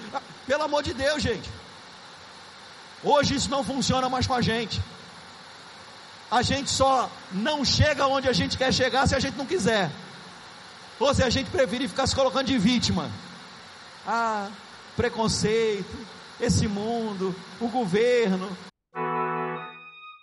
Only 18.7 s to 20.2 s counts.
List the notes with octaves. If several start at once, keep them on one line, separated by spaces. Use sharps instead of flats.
E3 B3 F#4 A4 B4
D#6